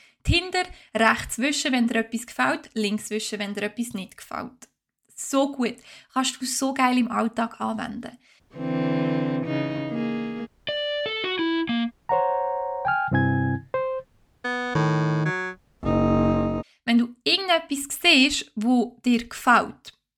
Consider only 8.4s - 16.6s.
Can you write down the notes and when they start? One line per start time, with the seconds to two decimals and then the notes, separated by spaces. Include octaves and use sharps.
8.55 D3 E3 C4
9.46 C#3 D#4
9.91 A#3 G#4
10.69 D5
11.06 A4
11.24 F#4
11.39 E4
11.69 A#3
12.09 C5 C#5 F#5 A#5
12.85 G5 G#5 F6
13.11 G2 C3 C4 E4 G#5 G#6
13.74 C5
14.44 B3
14.75 A2 D#3
15.25 F#3
15.83 F#1 D#4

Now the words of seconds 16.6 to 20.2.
Wenn du irgendetwas siehst, wo dir gefällt,